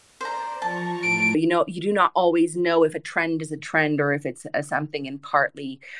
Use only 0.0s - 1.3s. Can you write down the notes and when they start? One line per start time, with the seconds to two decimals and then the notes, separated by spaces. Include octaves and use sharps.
0.21 C5 D5 A#5
0.62 F3 A5 A#5 C#6
1.03 A2 D7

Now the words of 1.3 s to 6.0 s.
you know, you do not always know if a trend is a trend or if it's a, something in partly